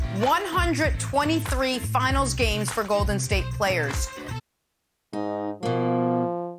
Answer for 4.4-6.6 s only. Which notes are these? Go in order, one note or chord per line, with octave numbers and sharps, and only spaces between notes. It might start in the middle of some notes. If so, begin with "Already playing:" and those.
G#2 D#4
B2 F3 A#3